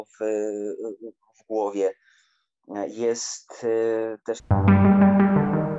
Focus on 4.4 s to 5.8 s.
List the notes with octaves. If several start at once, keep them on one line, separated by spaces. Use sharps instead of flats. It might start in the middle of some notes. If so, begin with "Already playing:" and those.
G2
G3
G3
G3
G3
D3
D#3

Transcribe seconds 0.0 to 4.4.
w, w głowie. Jest y, też